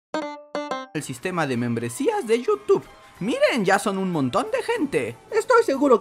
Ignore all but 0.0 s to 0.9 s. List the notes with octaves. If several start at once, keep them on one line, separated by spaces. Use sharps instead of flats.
D#4
D4
D4
C4